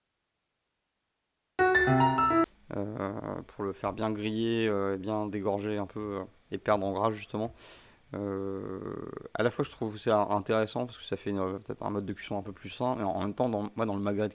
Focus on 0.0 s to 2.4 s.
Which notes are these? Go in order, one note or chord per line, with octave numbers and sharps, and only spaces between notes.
F#4
A6
C3
A#5
E6
E4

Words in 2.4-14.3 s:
Euh, pour le faire bien griller, euh, bien dégorger un peu euh, et perdre en gras justement. À la fois, je trouve c'est intéressant parce que ça fait peut-être un mode de cuisson un peu plus sain, mais en même temps, dans, moi, dans le magret de